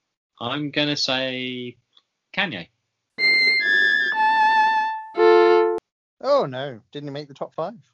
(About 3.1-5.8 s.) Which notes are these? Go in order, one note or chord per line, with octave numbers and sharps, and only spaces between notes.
C7
G#6 A6
A5
F4 A4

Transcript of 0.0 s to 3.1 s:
I'm going to say Kanye.